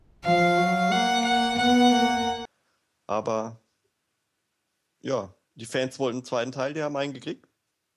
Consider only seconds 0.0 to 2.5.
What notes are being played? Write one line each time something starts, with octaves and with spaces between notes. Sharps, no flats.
F3 F5
F#3
A#3 F#5
F#5
B3 F#5
A#3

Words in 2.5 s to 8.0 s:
Aber ja, die Fans wollten einen zweiten Teil, die haben einen gekriegt.